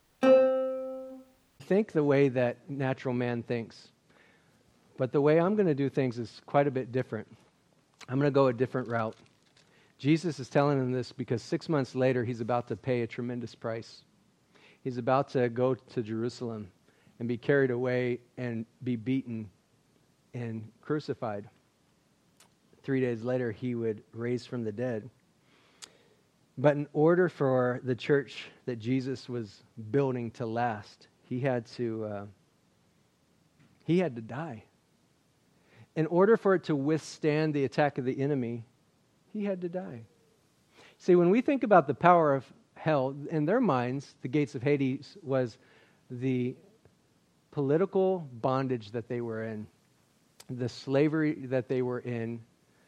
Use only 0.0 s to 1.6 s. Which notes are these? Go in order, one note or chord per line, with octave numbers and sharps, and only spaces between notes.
C4